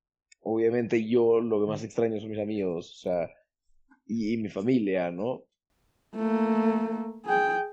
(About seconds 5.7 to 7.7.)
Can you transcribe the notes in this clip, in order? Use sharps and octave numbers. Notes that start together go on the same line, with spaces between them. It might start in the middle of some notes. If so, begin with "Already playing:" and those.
A3 A#3
G#4 G5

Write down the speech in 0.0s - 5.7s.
obviamente yo lo que más extraño son mis amigos, o sea, y, y mi familia, ¿no?